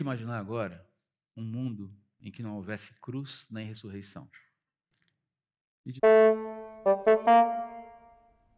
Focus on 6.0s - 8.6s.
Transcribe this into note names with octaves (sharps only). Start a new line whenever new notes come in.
A3
G3
A3
A#3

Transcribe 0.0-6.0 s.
imaginar agora um mundo em que não houvesse cruz nem ressurreição. E, de